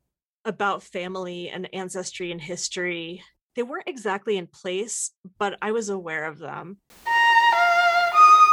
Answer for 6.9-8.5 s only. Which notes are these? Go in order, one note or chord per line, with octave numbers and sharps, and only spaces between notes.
A#5
F5
D#6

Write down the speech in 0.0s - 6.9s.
about family and ancestry and history, they weren't exactly in place, but I was aware of them.